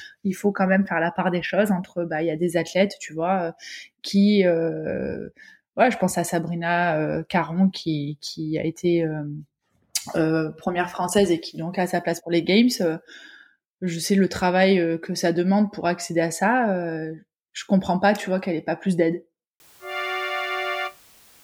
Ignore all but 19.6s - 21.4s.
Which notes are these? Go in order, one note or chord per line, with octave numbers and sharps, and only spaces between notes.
F#4 D5 F5